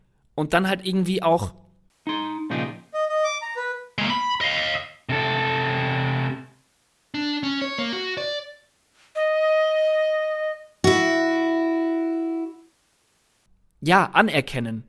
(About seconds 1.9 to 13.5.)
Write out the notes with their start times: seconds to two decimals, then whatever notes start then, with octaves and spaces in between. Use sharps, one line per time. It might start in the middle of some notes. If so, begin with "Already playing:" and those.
2.07 D#4 C6
2.50 A#2 C#3 F3 D#4 G4 G#4
2.94 D#5
3.09 D#5
3.24 D6
3.42 A#5
3.57 B4
3.98 G#3 A#3
4.10 B5
4.41 D#5 F5
5.09 C3 A4
7.14 D4
7.43 C#4
7.61 C#5
7.78 A#3
7.93 F#4
8.17 D5
9.16 D#5
10.84 E4 F#4